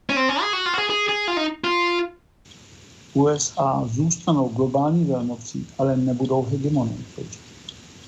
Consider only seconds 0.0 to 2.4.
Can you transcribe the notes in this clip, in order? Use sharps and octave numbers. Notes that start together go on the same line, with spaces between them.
C#4
C4
C#4
G#4
F#4
F4
F#4
G#4
G#4
G#4
F4
D#4
F4